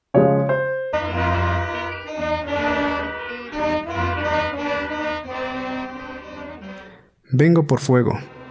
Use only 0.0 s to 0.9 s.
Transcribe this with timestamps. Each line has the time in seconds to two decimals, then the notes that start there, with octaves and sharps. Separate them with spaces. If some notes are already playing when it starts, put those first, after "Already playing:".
0.14 C#3 F3 G#3 C#5
0.49 C5